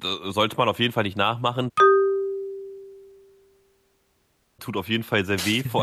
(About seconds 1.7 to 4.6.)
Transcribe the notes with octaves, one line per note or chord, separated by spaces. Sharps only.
G4 D#6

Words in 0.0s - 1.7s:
sollte man auf jeden Fall nicht nachmachen,